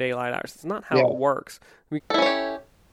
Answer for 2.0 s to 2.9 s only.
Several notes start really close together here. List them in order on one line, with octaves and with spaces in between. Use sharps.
A4 E4 C#4 C#5 G4